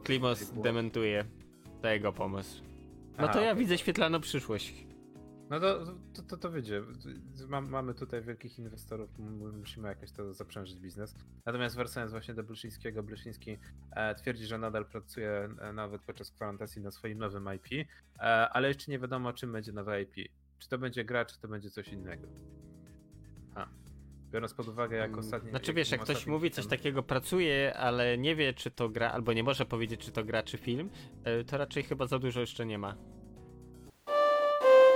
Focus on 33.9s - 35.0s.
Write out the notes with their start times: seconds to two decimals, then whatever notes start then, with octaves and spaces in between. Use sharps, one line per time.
34.09 D5
34.63 C5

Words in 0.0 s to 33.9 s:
Klimos dementuje. To jego pomysł. No Aha, to ja okej. widzę świetlaną przyszłość. No to, to, to, to wyjdzie. Mam, mamy tutaj wielkich inwestorów, musimy jakoś to zaprzężyć biznes. Natomiast wracając właśnie do Bleszyńskiego, Bleszyński e, twierdzi, że nadal pracuje e, nawet podczas kwarantacji na swoim nowym IP, e, ale jeszcze nie wiadomo czym będzie nowe IP. Czy to będzie gra, czy to będzie coś innego. A. Biorąc pod uwagę, jak ostatni. Znaczy wiesz, jak ktoś mówi coś takiego, pracuje, ale nie wie, czy to gra, albo nie może powiedzieć, czy to gra, czy film, e, to raczej chyba za dużo jeszcze nie ma.